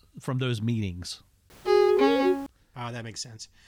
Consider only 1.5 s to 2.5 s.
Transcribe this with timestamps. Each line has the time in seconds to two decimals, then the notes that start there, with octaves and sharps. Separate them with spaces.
1.66 F#4 G#4
1.99 C#4 G#4
2.07 A#4
2.16 C5
2.24 F#4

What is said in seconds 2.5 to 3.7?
Ah, uh, that makes sense.